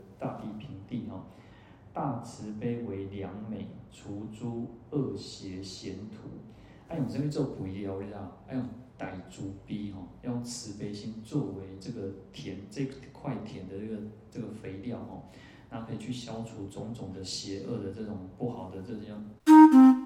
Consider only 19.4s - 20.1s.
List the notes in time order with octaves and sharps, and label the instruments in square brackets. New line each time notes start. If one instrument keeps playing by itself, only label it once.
[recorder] D#4
C4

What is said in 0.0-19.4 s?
大地平地哦，大慈悲为良美，除诸恶邪险土。哎，我们这边做不一样，哎呦。带主逼哈，要用慈悲心作为这个田这块田的这个这个肥料哈，那可以去消除种种的邪恶的这种不好的这样